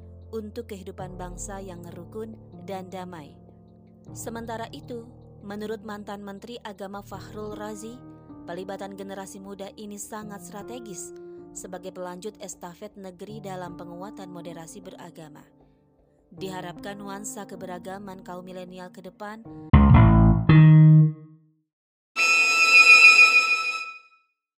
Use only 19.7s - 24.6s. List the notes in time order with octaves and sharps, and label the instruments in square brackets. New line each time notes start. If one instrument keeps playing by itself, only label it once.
[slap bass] C#2
A1
D#3
[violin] E6 D#7